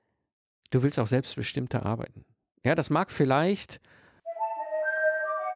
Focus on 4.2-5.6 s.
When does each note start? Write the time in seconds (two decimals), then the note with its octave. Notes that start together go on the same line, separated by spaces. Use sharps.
4.26 E5
4.38 A5
4.57 D#5
4.69 D#5
4.84 G6
4.99 D#5
5.12 D#5
5.24 D6
5.39 F#5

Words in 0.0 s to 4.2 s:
du willst auch selbstbestimmter arbeiten. Ja, das mag vielleicht